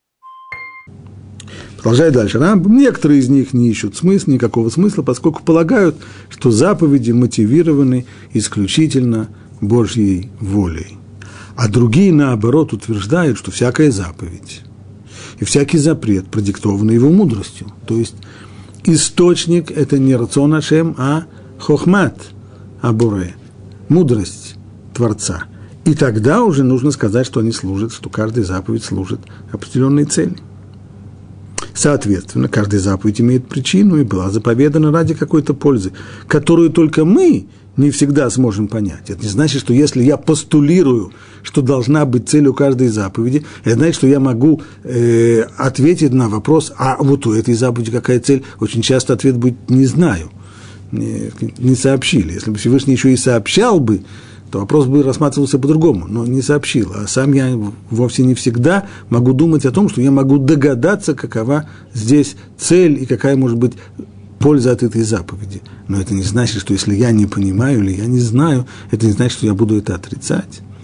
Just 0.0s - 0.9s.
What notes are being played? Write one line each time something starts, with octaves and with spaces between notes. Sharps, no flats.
C6
C7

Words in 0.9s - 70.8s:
Продолжай дальше. Рамбам, некоторые из них не ищут смысла, никакого смысла, поскольку полагают, что заповеди мотивированы исключительно Божьей волей. А другие, наоборот, утверждают, что всякая заповедь и всякий запрет продиктован его мудростью. То есть источник– это не рацион Ашем, а хохмат Абуре, мудрость Творца. И тогда уже нужно сказать, что они служат, что каждая заповедь служит определенной цели. Соответственно, каждая заповедь имеет причину и была заповедана ради какой-то пользы, которую только мы не всегда сможем понять. Это не значит, что если я постулирую, что должна быть цель у каждой заповеди, это значит, что я могу э, ответить на вопрос, а вот у этой заповеди какая цель? Очень часто ответ будет «не знаю», не, не сообщили. Если бы Всевышний еще и сообщал бы, то вопрос бы рассматривался по-другому, но не сообщил. А сам я вовсе не всегда могу думать о том, что я могу догадаться, какова здесь цель и какая может быть польза от этой заповеди. Но это не значит, что если я не понимаю или я не знаю, это не значит, что я буду это отрицать.